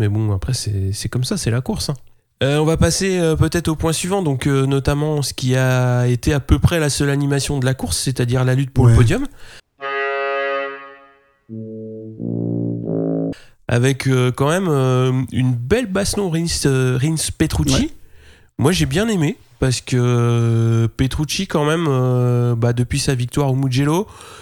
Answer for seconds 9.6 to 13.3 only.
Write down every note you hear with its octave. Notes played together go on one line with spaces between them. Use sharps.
C#3
A2
A#1
A1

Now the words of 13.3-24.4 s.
avec euh, quand même euh, une belle baston Rins, euh, Rins Petrucci. Ouais. Moi j'ai bien aimé parce que Petrucci quand même, bah, depuis sa victoire au Mugello,